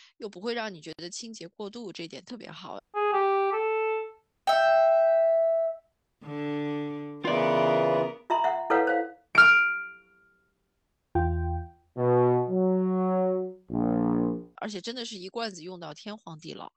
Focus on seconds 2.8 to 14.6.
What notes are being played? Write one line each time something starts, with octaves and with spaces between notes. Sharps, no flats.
G#4
G4
A4
E5 G5
D3
C#3 E3 B3 F4 A#4 B4 D5
F4 E5 A#5 C6
E5 F#5
E4 A4 B4 C#5 F5 F#5
C5 F5
F6 D7
E2 F4 G5
B2
F#3
A#1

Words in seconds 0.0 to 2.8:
又不会让你觉得清洁过度，这点特别好。